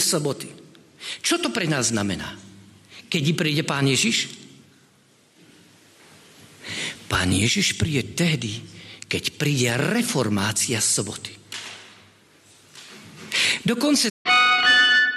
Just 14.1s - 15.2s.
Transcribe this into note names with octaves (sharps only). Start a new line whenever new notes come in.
F#5 D#6
F#6 A6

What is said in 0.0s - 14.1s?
soboty. Čo to pre nás znamená? Keď príde pán Ježiš? Pán Ježiš príde tehdy, keď príde reformácia soboty. Dokonce